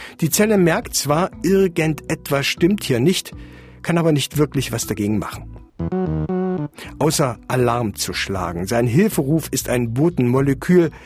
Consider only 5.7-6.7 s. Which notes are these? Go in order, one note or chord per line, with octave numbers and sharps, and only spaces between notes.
E2
F#3
D#2
F#3
D3